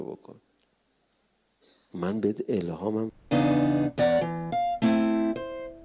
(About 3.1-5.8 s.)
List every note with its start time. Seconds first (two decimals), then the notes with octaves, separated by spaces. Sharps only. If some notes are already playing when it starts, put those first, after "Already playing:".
3.31 E2 C#3 B3 D4 D#4
3.98 E2 C#5 D5 F#5
4.21 E3
4.52 F5
4.82 A3 C4 E4
5.36 C5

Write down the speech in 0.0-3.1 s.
بکن. من بهت الهامم